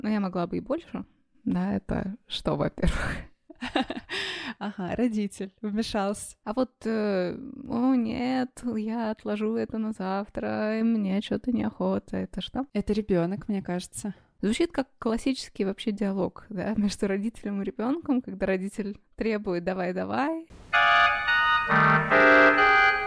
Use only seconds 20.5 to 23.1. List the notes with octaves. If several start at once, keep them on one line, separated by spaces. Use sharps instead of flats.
D5 F5 F#5 G#5 D#6 F#6
A#5 D#6 F#6
D#3 G3 A3
D4 G4 G#4 A#4 C5 E5
G#4 G5 F#6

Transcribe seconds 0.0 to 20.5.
«ну я могла бы и больше», да, это что, во-первых? Ага, родитель вмешался. А вот, э, о нет, я отложу это на завтра, и мне что-то неохота. Это что? Это ребенок, мне кажется. Звучит как классический вообще диалог да, между родителем и ребенком, когда родитель требует «давай-давай».